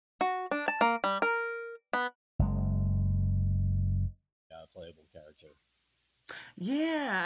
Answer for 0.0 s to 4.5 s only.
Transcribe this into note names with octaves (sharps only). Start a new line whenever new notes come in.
F#4
D4
A5
A#3
G3
A#4
B3
F#1 G#3